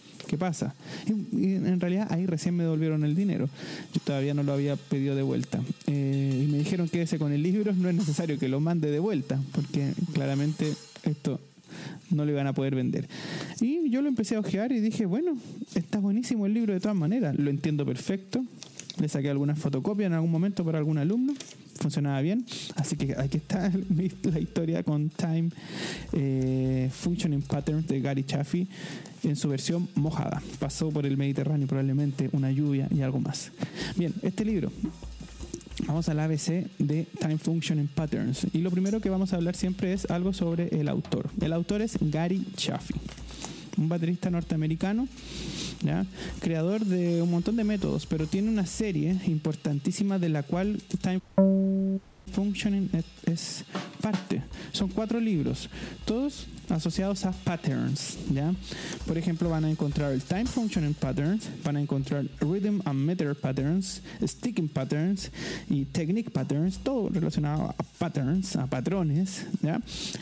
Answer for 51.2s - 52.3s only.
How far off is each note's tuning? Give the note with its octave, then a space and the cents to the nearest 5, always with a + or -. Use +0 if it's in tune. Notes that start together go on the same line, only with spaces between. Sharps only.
G3 -30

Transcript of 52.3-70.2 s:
Functioning es parte. Son cuatro libros, todos asociados a patterns, ¿ya? Por ejemplo, van a encontrar el time functioning patterns, van a encontrar rhythm and meter patterns, sticking patterns y technique patterns, todo relacionado a patterns, a patrones, ¿ya?